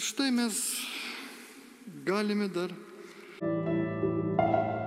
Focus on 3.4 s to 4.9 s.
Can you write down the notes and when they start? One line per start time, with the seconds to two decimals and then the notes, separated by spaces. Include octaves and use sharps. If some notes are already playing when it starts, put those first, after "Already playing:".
Already playing: A2 E3 G3 D5 E5
3.66 A2 E5
4.02 E3 G3
4.38 A2 F5
4.46 E5
4.54 F5